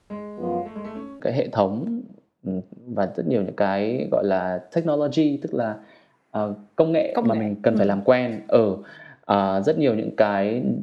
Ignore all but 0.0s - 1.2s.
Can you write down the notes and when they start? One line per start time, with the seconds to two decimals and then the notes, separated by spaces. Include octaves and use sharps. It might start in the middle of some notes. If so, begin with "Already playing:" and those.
0.10 G#3
0.37 F#2 F3 B3 F4
0.66 A3
0.76 G#3
0.84 A3
0.95 C#4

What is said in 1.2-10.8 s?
cái hệ thống ừ, và rất nhiều những cái gọi là technology tức là uh, công nghệ công mà nghệ. mình cần ừ. phải làm quen. Ở uh, rất nhiều những cái